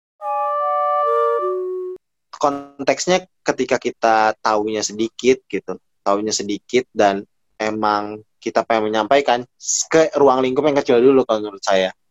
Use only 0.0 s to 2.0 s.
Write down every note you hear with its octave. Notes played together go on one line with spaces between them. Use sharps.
D5 G#5
F#5
A#4
F#4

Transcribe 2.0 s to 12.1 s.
konteksnya ketika kita tahunya sedikit gitu tahunya sedikit dan emang kita pengen menyampaikan ke ruang lingkup yang kecil dulu kalau menurut saya